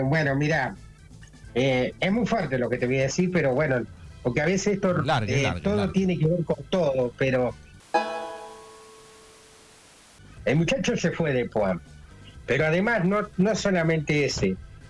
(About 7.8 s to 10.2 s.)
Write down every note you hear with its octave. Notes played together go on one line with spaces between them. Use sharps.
A3 B4 G#5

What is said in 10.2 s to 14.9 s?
el muchacho se fue de Puan. Pero además, no, no solamente ese.